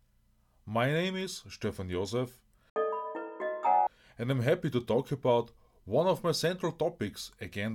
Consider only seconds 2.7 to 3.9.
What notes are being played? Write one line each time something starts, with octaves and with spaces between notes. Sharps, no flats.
A4 D5 D#5
B5
E4 B4
F#4 D#5
C#5 F#5 G#5 A#5 D#6 E6